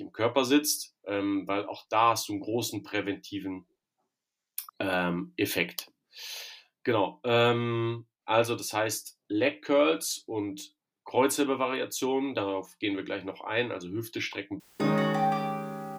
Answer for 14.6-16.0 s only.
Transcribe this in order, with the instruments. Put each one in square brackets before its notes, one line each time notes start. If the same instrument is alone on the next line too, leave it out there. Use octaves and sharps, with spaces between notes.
[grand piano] D#3 G#3 C#4 [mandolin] D#4
[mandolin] F#4
G4
G4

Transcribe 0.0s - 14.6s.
im Körper sitzt, ähm, weil auch da hast du einen großen präventiven ähm, Effekt. Genau. Ähm, also das heißt Leg Curls und Kreuzhebevariationen, darauf gehen wir gleich noch ein, also Hüfte strecken,